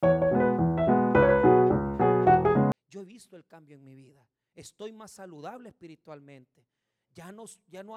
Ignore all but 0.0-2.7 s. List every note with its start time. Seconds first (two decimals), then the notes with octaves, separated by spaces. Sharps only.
0.03 E2 C#5
0.22 C#5
0.31 B2 G#3 B3
0.40 B4
0.59 E2
0.78 E5
0.87 B2 G#3 B3
1.15 C#2 B4
1.22 C#5
1.29 B4
1.43 B2 F#3 B3 G#4
1.70 C#2
1.99 B2 F#3 B3 G#4
2.26 E1 F#4
2.45 G#4
2.55 C#3 G#3 B3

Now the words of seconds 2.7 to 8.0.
yo he visto el cambio en mi vida. Estoy más saludable espiritualmente. Ya no, ya no